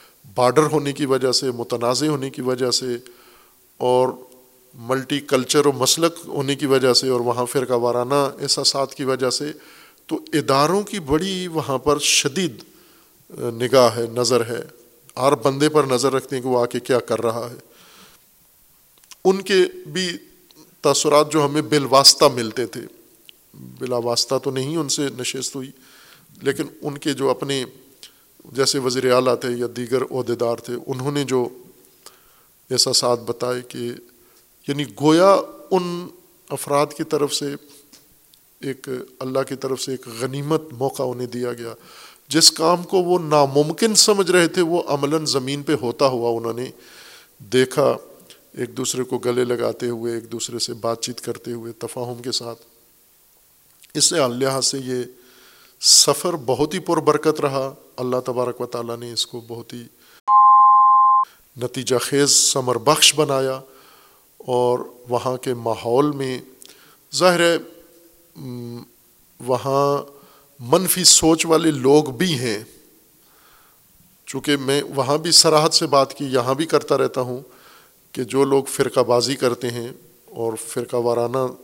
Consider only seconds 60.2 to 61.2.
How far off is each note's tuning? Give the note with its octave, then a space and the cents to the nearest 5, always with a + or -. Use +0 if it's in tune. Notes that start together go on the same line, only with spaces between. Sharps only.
G#5 +0 C6 +0